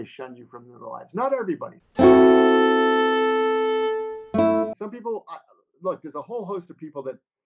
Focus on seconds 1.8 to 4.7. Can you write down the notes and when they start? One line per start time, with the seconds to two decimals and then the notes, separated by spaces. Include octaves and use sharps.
1.99 C4 E4 F#4 A4
4.34 A3 E4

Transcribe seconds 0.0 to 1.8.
shunned you from their lives. Not everybody.